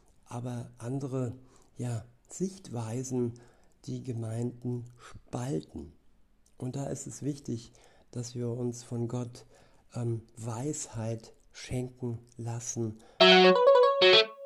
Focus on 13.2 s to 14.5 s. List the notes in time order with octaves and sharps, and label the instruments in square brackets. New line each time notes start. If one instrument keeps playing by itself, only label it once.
[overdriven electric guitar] F#3 [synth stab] E5
[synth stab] F#5
C#5
B4
C#5
B4
C#5
[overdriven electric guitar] F#3
A3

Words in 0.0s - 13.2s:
aber andere ja, Sichtweisen die Gemeinden spalten. Und da ist es wichtig, dass wir uns von Gott ähm, Weisheit schenken lassen